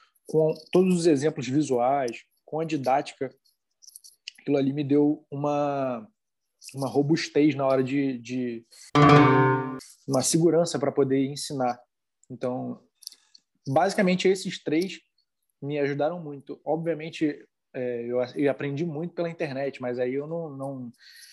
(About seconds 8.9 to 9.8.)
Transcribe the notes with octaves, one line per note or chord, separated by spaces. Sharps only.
D3
F2
D3
C3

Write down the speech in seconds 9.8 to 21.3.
uma segurança para poder ensinar. Então, basicamente, esses três me ajudaram muito. Obviamente, é, eu, eu, aprendi muito pela internet, mas aí eu não, não